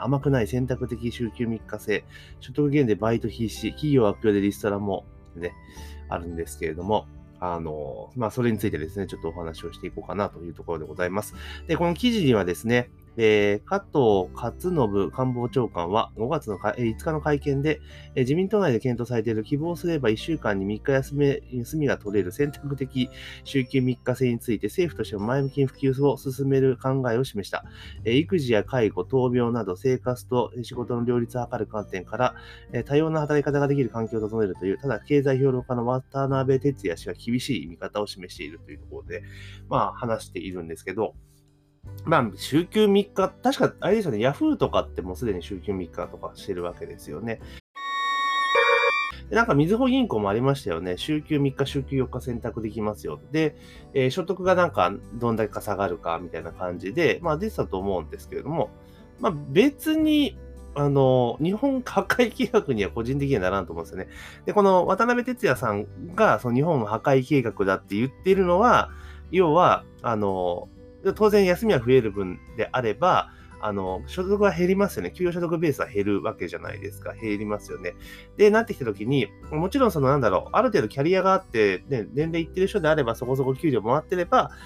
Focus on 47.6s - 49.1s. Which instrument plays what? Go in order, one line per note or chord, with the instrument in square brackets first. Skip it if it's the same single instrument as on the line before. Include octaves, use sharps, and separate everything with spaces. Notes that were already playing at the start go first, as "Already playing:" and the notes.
[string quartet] C#6 A#6
[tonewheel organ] A#4 B4 C#5 [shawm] D6